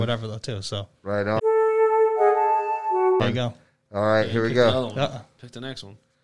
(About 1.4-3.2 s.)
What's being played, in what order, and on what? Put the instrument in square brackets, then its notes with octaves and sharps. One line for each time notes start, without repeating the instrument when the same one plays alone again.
[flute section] A4
G#4 D#5 F#5
A5
F#4